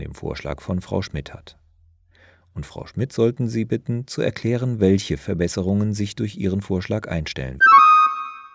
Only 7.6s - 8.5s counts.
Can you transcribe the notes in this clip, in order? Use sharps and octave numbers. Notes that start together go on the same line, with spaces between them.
G6
E6
C#6
D#6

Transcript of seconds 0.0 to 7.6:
dem Vorschlag von Frau Schmidt hat. Und Frau Schmidt sollten Sie bitten, zu erklären, welche Verbesserungen sich durch Ihren Vorschlag einstellen